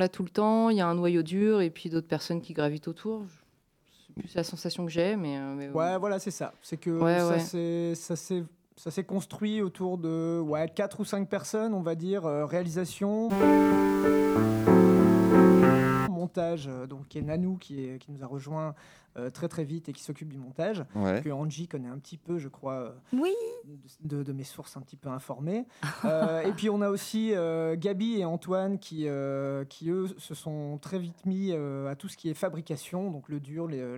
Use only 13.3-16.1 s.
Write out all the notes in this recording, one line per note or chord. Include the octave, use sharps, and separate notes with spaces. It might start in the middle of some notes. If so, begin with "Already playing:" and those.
Already playing: G3
D4 A4
G3
D4 A4
A2
F#3 C4 E4 A4
A2
F#3 C4 E4 A4
C3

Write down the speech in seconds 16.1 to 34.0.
montage, euh, donc qui est Nanou qui, est, qui nous a rejoint euh, très très vite et qui s'occupe du montage, Ouais. que Angie connaît un petit peu, je crois, euh, Oui. de, de mes sources un petit peu informées. Euh, et puis on a aussi euh, Gabi et Antoine qui, euh, qui eux se sont très vite mis euh, à tout ce qui est fabrication, donc le dur, les,